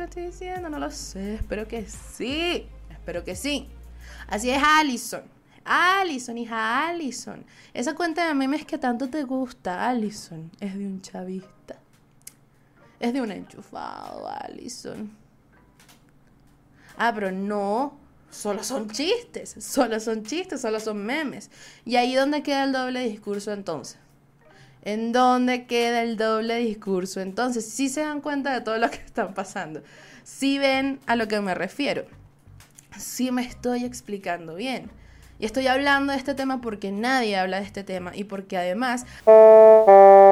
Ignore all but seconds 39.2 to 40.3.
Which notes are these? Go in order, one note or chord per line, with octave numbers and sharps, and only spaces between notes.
A3
G3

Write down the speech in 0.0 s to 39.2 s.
estoy diciendo? No lo sé. Espero que sí. Espero que sí. Así es Allison. Allison, hija Allison. Esa cuenta de memes que tanto te gusta, Allison, es de un chavista. Es de un enchufado, Allison. Ah, pero no. Solo son chistes. Solo son chistes, solo son memes. Y ahí donde queda el doble discurso entonces. ¿En dónde queda el doble discurso? Entonces, si se dan cuenta de todo lo que están pasando. Si ven a lo que me refiero. Si me estoy explicando bien. Y estoy hablando de este tema porque nadie habla de este tema y porque además,